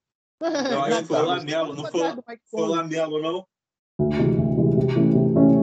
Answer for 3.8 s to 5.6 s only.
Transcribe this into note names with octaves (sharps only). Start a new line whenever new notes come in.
D2
C3 E3 G#3
D2
C3 E3 G#3
C3
E3 A3 C#4
C3
E3 A3 C#4